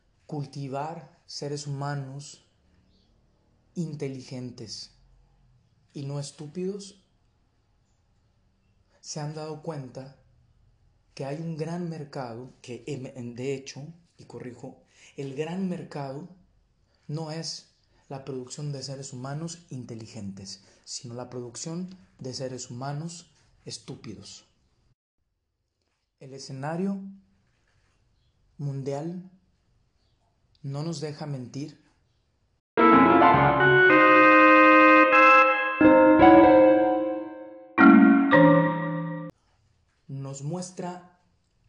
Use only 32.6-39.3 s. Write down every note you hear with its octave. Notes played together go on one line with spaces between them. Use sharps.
A#3 E4 A4
F#2 C3
E4 F4
D5 F5 F#5 A5 C6
C#2
F#4
D#4 C5
C5 G#5 E6
C4 D#4 C5
E4 C#5 F#5
C5
G3 A3 A#3 C#4 E4
E3 D4 C5 D6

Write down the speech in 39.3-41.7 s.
nos muestra